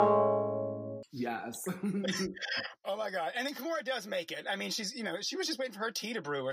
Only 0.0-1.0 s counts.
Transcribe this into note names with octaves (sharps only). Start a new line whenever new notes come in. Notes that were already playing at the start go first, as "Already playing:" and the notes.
Already playing: A2 G#3 C#4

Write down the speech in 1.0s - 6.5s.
Yes. Oh my god! And then Kahmora does make it. I mean, she's you know she was just waiting for her tea to brew or